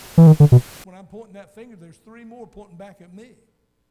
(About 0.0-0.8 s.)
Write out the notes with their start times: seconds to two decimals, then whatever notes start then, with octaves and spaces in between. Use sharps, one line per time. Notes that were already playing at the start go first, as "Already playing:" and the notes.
0.18 E3
0.27 D#3
0.40 D3
0.52 B2